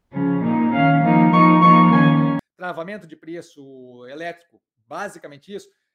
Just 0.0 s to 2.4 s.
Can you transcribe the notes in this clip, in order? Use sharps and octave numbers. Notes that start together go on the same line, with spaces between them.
C#3 F3 C#4
A#2 A#3 D#4
D#3 C#4 F5
F3 A#3 D#4
F3 A#3 D#4 C#6
F3 A#3 D#4 C#6
D#3 C#4 G#5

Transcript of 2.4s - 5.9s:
travamento de preço elétrico, basicamente isso,